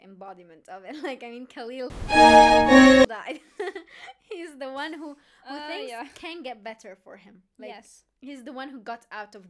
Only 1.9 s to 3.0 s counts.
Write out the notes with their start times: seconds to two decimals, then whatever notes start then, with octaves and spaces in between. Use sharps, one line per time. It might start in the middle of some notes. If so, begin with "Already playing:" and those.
2.10 A#3 D#4 G#5
2.69 C4 C#5 A#6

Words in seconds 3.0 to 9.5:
died he's the one who who Uh, things yeah. can get better for him like yes. he's the one who got out of